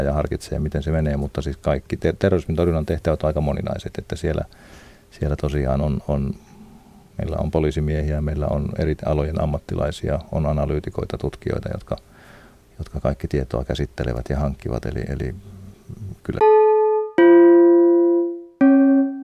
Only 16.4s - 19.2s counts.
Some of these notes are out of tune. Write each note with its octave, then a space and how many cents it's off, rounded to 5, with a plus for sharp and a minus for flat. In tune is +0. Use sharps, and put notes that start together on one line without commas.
A4 -40 A5 -25
F4 -30 C5 +0
C#4 -35 C#5 +0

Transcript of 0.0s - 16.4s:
ja harkitsee, miten se menee, mutta siis kaikki ter- terrorismin torjunnan tehtävät ovat aika moninaiset, että siellä, siellä tosiaan on, on, meillä on poliisimiehiä, meillä on eri alojen ammattilaisia, on analyytikoita, tutkijoita, jotka, jotka kaikki tietoa käsittelevät ja hankkivat, eli, eli kyllä